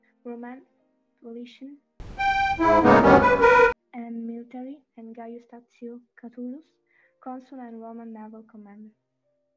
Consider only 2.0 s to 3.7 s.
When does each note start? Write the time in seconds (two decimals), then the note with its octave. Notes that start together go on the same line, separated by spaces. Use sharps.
2.18 G5
2.60 G#2 E4
2.83 A2 C#3 G#3 A#3 B3 D#4
3.02 D2 G2 D#3 G3 B3 C#4
3.22 B4
3.41 A#4 B4